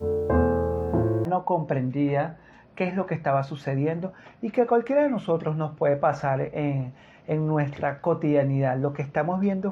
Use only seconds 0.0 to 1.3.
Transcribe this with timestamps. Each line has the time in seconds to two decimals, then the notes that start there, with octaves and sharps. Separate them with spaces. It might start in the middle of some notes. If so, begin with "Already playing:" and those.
Already playing: F2 D3 A3
0.30 E2 B2 A3 C5
0.92 A2 F3 A3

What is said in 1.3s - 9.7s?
no comprendía qué es lo que estaba sucediendo y que cualquiera de nosotros nos puede pasar en, nuestra cotidianidad. Lo que estamos viendo